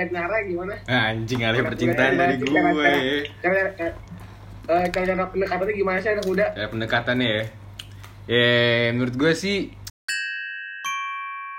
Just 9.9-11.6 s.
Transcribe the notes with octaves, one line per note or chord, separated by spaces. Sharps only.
G6 G#6 A#6 E7 F#7
C#6 D7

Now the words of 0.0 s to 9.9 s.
dari Nara gimana? Ah, Anjing alih percintaan dari gue ya. Cara, eh, cara, cara pendekatannya gimana sih anak muda? Kayak pendekatannya ya. Ya, menurut gue sih